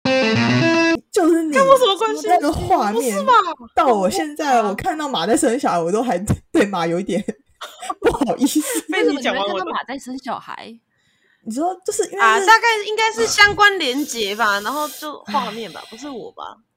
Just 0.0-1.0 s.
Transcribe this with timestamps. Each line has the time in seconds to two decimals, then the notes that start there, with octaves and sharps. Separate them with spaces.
0.06 C4
0.22 A3
0.35 A#2
0.49 B2
0.62 E4
0.75 E4